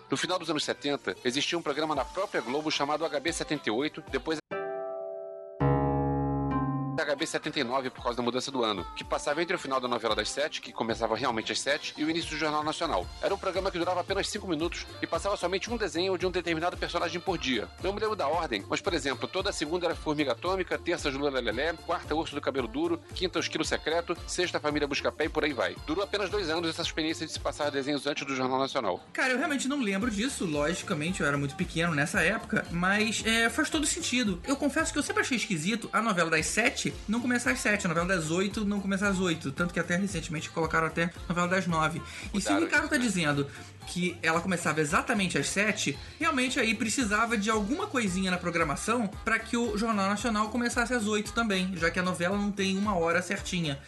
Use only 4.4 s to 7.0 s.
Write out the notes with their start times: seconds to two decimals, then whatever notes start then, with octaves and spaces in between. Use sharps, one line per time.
4.51 G4 D5 E5
5.60 C#2
6.51 C4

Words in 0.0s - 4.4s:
No final dos anos 70, existia um programa na própria Globo chamado HB 78, depois